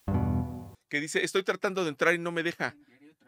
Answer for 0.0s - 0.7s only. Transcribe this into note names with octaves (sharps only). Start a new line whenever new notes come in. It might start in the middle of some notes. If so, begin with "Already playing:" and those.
E2 G2 B2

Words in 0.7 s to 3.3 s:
que dice, estoy tratando de entrar y no me deja.